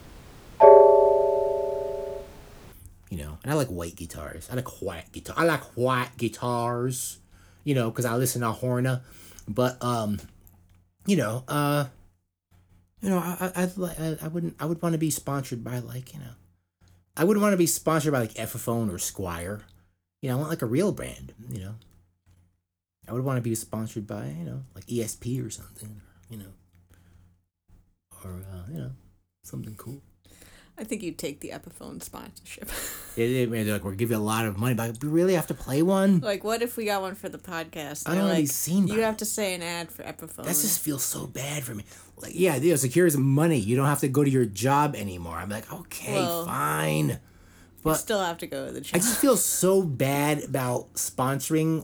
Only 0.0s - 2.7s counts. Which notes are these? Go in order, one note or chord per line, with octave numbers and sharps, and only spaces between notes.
G4 G#4 C#5 D5 E5 A5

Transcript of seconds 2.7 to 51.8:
you know. And I like white guitars. I like white guitar. I like white guitars, you know, because I listen to Horna. But um, you know, uh, you know, I I I, I wouldn't I would want to be sponsored by like you know, I wouldn't want to be sponsored by like Epiphone or Squier. You know, I want like a real brand. You know, I would want to be sponsored by you know like ESP or something. You know or uh, you know something cool. I think you'd take the Epiphone sponsorship. They, they, they're like, we'll give you a lot of money, but we really have to play one. like, what if we got one for the podcast? I've They're already like, seen You have to say an ad for Epiphone. That just feels so bad for me. Like, yeah, it's like here's money. You don't have to go to your job anymore. I'm like, okay, Well, fine. You But still have to go to the I just feel so bad about sponsoring